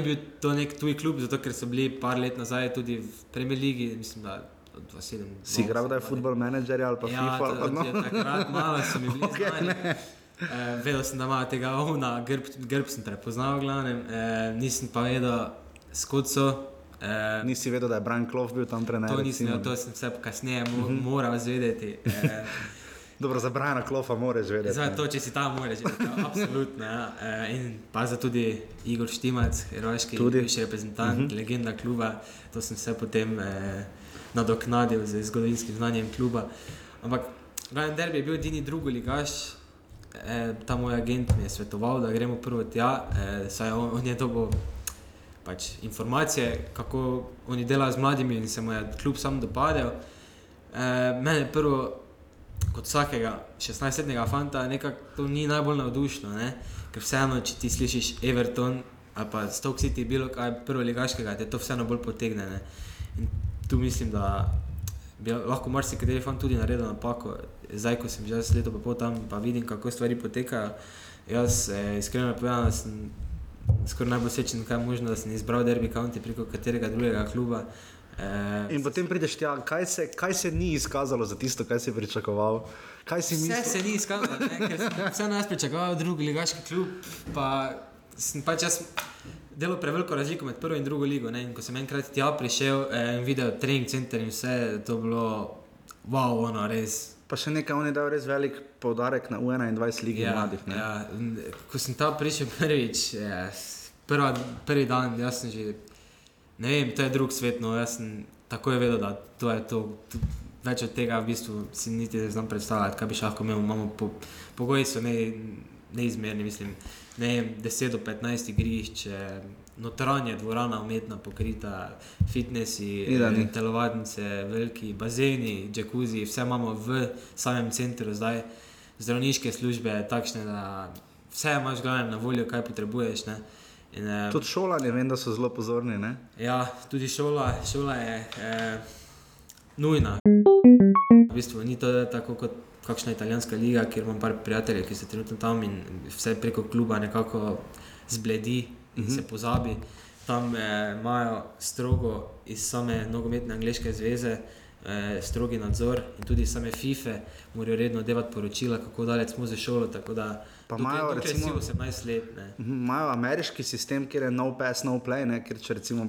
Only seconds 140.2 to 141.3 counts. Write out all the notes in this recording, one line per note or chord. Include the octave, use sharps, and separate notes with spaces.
G#3
G4
B3
G3
C#6
A#3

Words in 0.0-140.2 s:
bil to nek tuj klub, zato ker so bili par let nazaj tudi v Premier League, mislim, da od 2007. Si igral, da je football manager ali pa Ja, FIFA? ali pa no? to, takrat malo bili Okej, okay, znani. Uh, vedel sem, da ima tega ovna, grb, grb sem prepoznal, glavnem. Uh, nisem pa vedel, skod so. Uh, Nisi vedel, da je Brian Clough bil tam trener. to nisem to sem vse kasneje mo moral izvedeti. Uh, Dobro, za Brajana Klofa moraš vedeti. Za to, če si tam, moraš reči, ja, absolutno. Ja. E, in pa za tudi Igor Štimac, Tudi. bivši reprezentant, uh -huh. legenda kluba. To sem vse potem eh, nadoknadil z zgodovinskim znanjem kluba. Ampak Ryan Derby je bil edini drugi ligaš. E, ta moj agent mi je svetoval, da gremo prvo tja, e, saj on, on je dobil pač informacije, kako oni delajo z mladimi in se mu je kljub sam dopadel. E, mene prvo, kot vsakega 16-letnega fanta, nekako to ni najbolj navdušno, ne? ker vseeno, če ti slišiš Everton ali pa Stoke City, bilo kaj prvo ligaškega, te to vseeno bolj potegne. Ne? In tu mislim, da bi lahko marsikateri fan tudi naredil napako. Zdaj, ko sem že leto pa pol tam, pa vidim, kako stvari potekajo. Jaz, eh, iskreno povedano, sem skoraj najbolj srečen, kaj je možno, da sem izbral Derby County preko katerega drugega kluba. Eh, In potem prideš tja, kaj se, kaj se ni izkazalo za tisto, kar si pričakoval. Kaj si Vse mislil? se ni izkazalo, ne, ker sem vseeno jaz pričakoval drugi ligaški klub, pa sem pač jaz delal preveliko razliko med prvo in drugo ligo. Ne, in ko sem enkrat tja prišel eh, in videl trening center in vse, to bilo wow, ono res. Pa še nekaj, on je dal res velik poudarek na U21 ligi ja, mladih. Ne? ja, ko sem tam prišel prvič, ja, s- prva, prvi dan, jaz sem že, ne vem, to je drug svet, no jaz sem takoj vedel, da to je to. to Več od tega v bistvu si niti ne znam predstavljati, kaj bi še lahko imel. Imamo po, pogoji so ne, neizmerni, mislim, ne vem, 10 do 15 igrišč, eh, notranje dvorana umetna pokrita, fitnesi, Idani. eh, telovadnice, veliki bazeni, džakuzi, vse imamo v samem centru zdaj, zdravniške službe, takšne, da vse imaš glavno na voljo, kaj potrebuješ. Ne? In, eh, Tudi šolanje, vem, da so zelo pozorni. Ne? Ja, tudi šola, šola je eh, nujna,